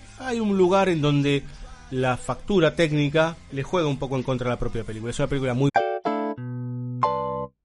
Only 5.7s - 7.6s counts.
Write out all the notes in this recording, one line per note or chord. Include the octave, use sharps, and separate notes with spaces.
F#4 A4 A#4 D5 F5 G5
A3 D4 E4 A4 F5
B2
C2 B4 D5 A5 C6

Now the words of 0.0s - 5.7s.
hay un lugar en donde la factura técnica le juega un poco en contra de la propia película. Es una película muy